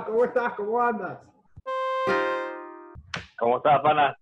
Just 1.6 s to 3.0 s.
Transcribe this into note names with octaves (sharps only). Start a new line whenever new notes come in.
C5
D#4 F4 G4